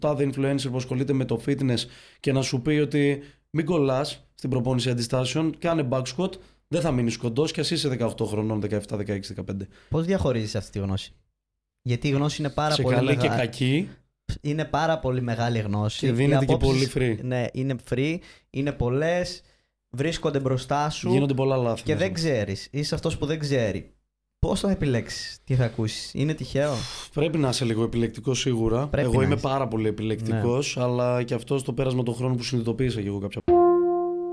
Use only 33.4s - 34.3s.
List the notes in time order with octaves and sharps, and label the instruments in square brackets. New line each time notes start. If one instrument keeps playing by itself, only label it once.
[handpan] F4